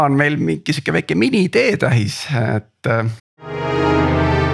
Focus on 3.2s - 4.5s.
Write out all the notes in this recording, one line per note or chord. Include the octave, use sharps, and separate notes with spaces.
E2 C3 D#3 G#4 A#4
G4 A4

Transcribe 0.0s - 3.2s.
on meil mingi sihuke väike mini teetähis, et,